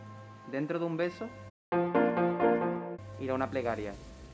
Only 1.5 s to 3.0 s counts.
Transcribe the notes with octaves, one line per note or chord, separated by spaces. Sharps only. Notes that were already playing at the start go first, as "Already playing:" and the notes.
F3
A#3 D4 F4
F3
A#3 D4 F4
F3